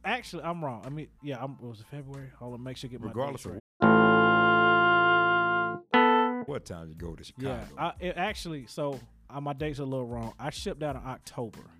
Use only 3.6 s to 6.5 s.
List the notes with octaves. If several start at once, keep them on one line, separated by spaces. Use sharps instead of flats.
A1 A2 F4
B3 A4